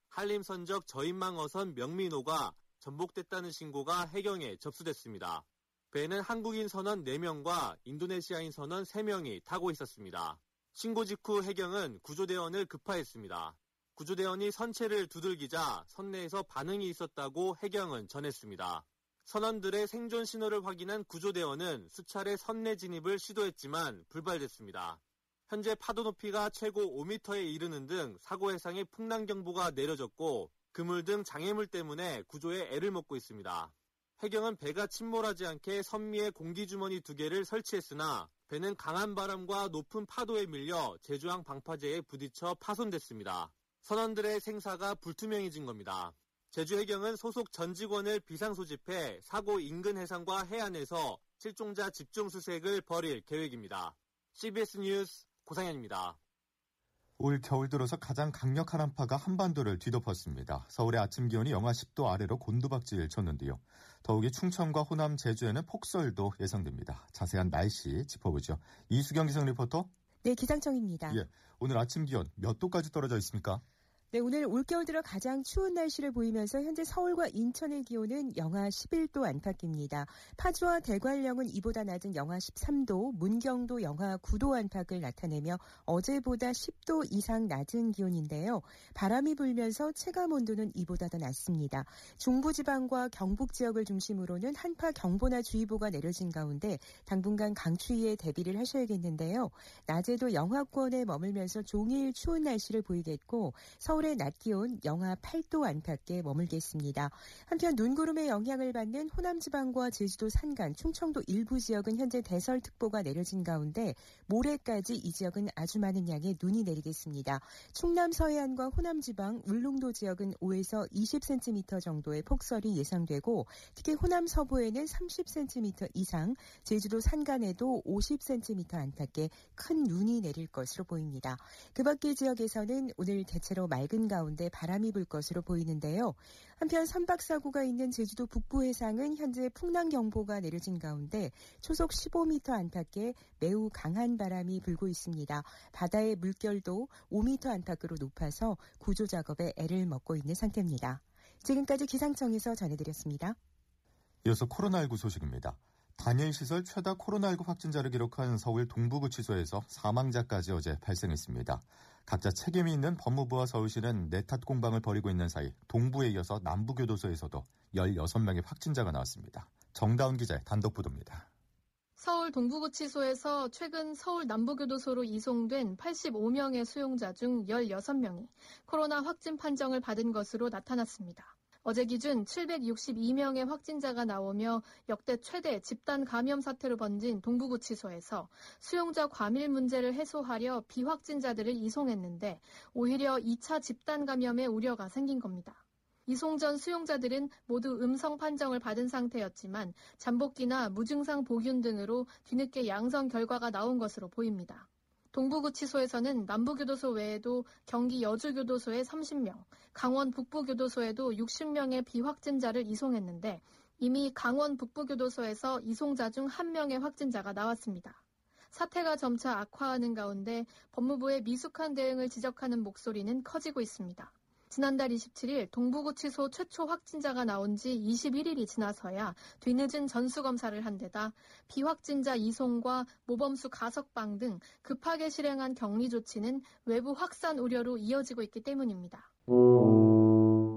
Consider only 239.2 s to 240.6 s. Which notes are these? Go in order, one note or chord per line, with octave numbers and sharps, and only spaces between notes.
B2
A2